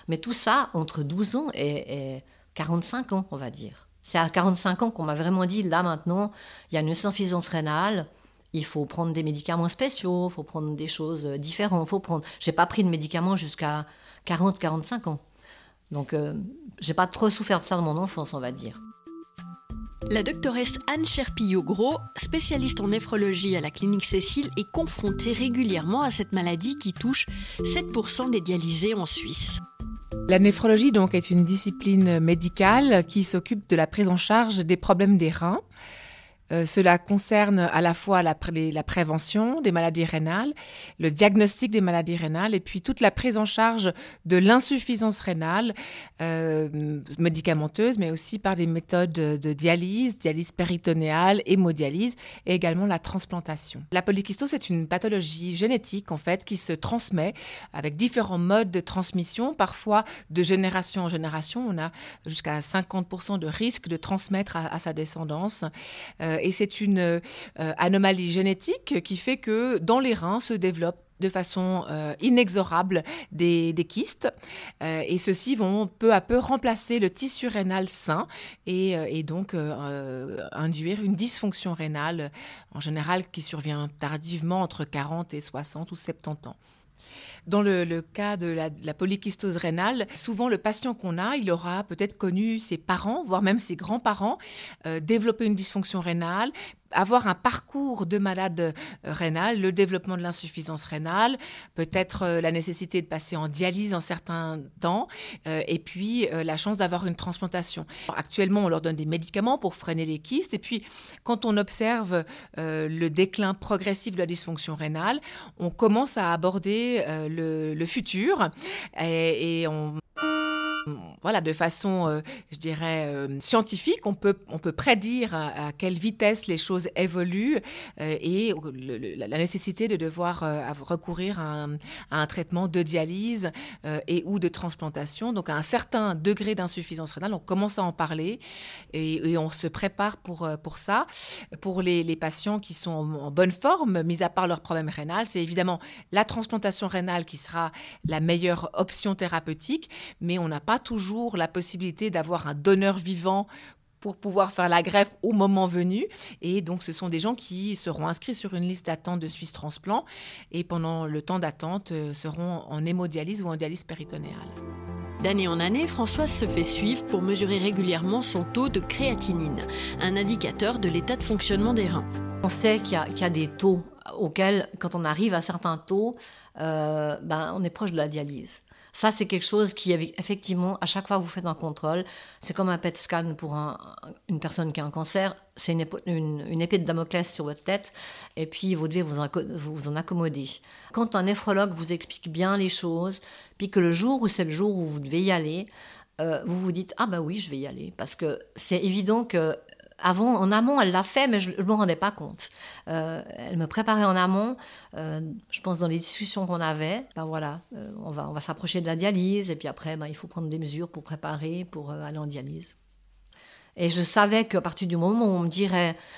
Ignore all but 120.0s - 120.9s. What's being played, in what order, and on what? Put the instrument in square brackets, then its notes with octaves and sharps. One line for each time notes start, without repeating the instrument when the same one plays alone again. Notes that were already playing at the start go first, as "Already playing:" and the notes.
[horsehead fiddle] D#4 [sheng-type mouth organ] D6 F6 F#6